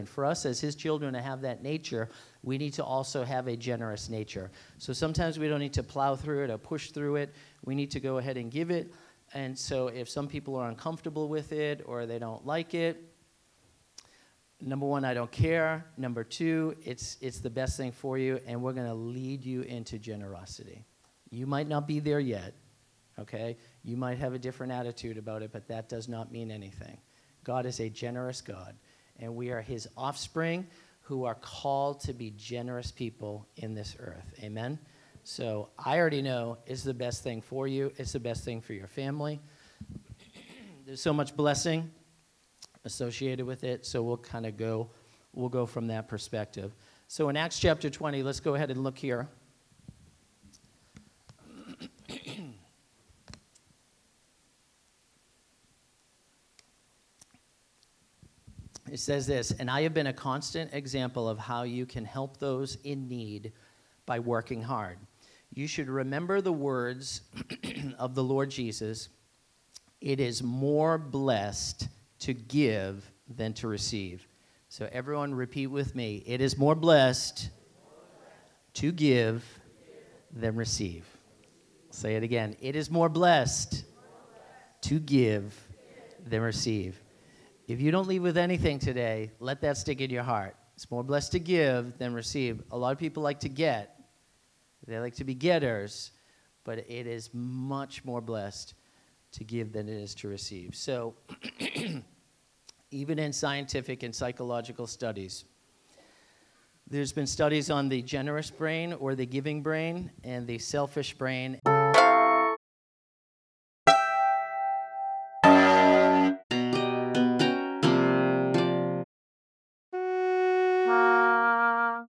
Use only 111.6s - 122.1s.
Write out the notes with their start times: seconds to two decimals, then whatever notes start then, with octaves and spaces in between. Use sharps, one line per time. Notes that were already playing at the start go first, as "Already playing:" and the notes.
111.66 C#3 A4
111.94 C3 C4 E4 F5 A#5 C#6
113.87 E5 G5
115.44 F#2 D#5 A5
116.51 B2 A#5
116.73 G4 D#5
117.15 B3
117.39 C#4 F#4 G5 A#5
117.83 C3 F3 G3 A#3
118.54 F3 D5
119.93 F#4
120.88 A#3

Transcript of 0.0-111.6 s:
And for us as his children to have that nature, we need to also have a generous nature. So sometimes we don't need to plow through it or push through it. We need to go ahead and give it. And so if some people are uncomfortable with it or they don't like it, number one, I don't care. Number two, it's, it's the best thing for you, and we're going to lead you into generosity. You might not be there yet, okay? You might have a different attitude about it, but that does not mean anything. God is a generous God, and we are his offspring who are called to be generous people in this earth. Amen? So I already know it's the best thing for you, it's the best thing for your family. There's so much blessing associated with it, so we'll kind of go we'll go from that perspective. So in Acts chapter 20, let's go ahead and look here. It says this, and I have been a constant example of how you can help those in need by working hard. You should remember the words of the Lord Jesus it is more blessed to give than to receive. So, everyone, repeat with me it is more blessed to give than receive. Say it again. It is more blessed to give than receive. If you don't leave with anything today, let that stick in your heart. It's more blessed to give than receive. A lot of people like to get, they like to be getters, but it is much more blessed to give than it is to receive. So, even in scientific and psychological studies, there's been studies on the generous brain or the giving brain, and the selfish brain